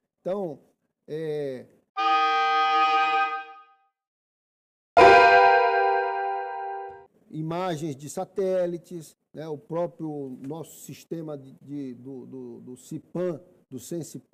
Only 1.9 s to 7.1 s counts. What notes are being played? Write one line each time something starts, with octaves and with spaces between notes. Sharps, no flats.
G5 D#6
G4 A#4 B4 F5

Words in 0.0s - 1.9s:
Então, é,